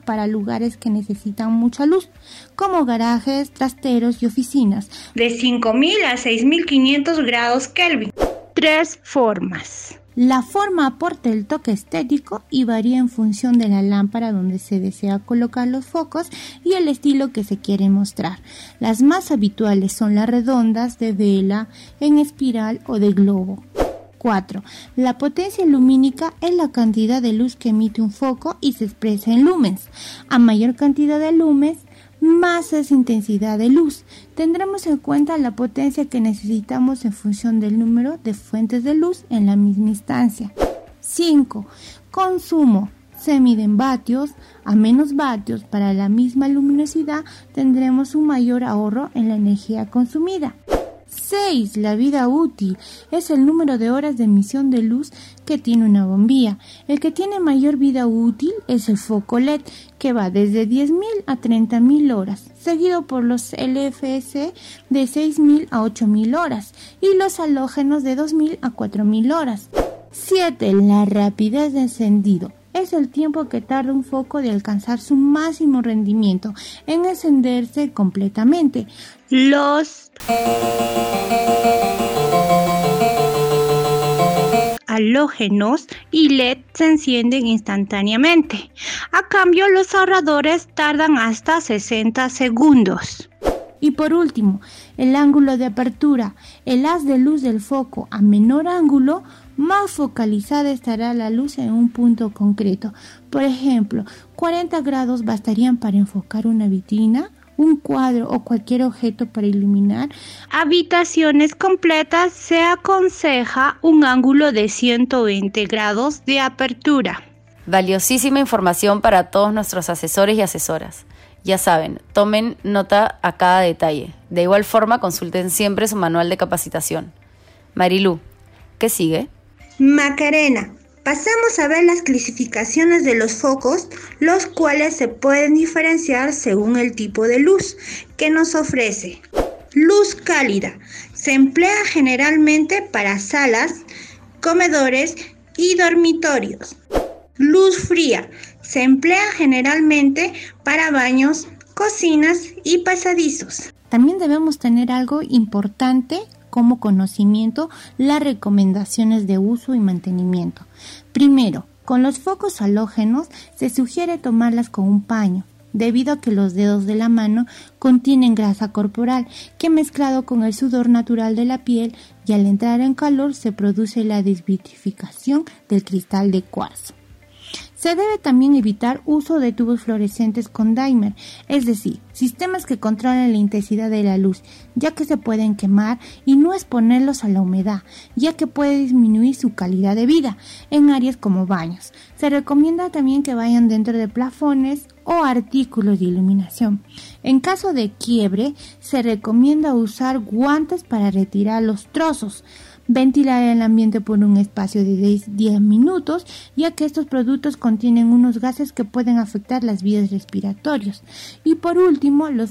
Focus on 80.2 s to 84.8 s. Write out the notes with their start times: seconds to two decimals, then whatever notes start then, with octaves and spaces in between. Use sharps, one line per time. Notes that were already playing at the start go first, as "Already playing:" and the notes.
80.29 A#3
80.46 A#2
80.62 A#2
80.79 A#2
80.96 A#2
81.13 G3
81.30 A#3
81.47 A#2
81.64 A#3
81.82 G3
81.99 A#2
82.16 D3
82.32 F3
82.49 F3
82.67 F3
82.83 D3
83.00 A#3
83.17 D3
83.34 D3
83.51 D3
83.69 D3
83.85 D3
84.02 D3
84.19 F3
84.36 D3
84.53 A#3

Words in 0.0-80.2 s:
para lugares que necesitan mucha luz, como garajes, trasteros y oficinas. De 5000 a 6500 grados Kelvin. Tres formas. La forma aporta el toque estético y varía en función de la lámpara donde se desea colocar los focos y el estilo que se quiere mostrar. Las más habituales son las redondas, de vela, en espiral o de globo. 4. La potencia lumínica es la cantidad de luz que emite un foco y se expresa en lumens. A mayor cantidad de lumens, más es intensidad de luz. Tendremos en cuenta la potencia que necesitamos en función del número de fuentes de luz en la misma instancia. 5. Consumo. Se miden vatios. A menos vatios para la misma luminosidad tendremos un mayor ahorro en la energía consumida. 6. La vida útil es el número de horas de emisión de luz que tiene una bombilla. El que tiene mayor vida útil es el foco LED, que va desde 10.000 a 30.000 horas, seguido por los LFS de 6.000 a 8.000 horas y los halógenos de 2.000 a 4.000 horas. 7. La rapidez de encendido es el tiempo que tarda un foco de alcanzar su máximo rendimiento en encenderse completamente. Los